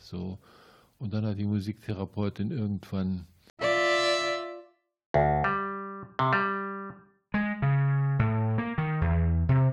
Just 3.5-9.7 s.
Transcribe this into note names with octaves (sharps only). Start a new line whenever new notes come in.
F4 D5 E5
D2
G3
C3
G3
G#3
C#3
A2
A#3
D#3
E2
C3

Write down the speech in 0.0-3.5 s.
So. Und dann hat die Musiktherapeutin irgendwann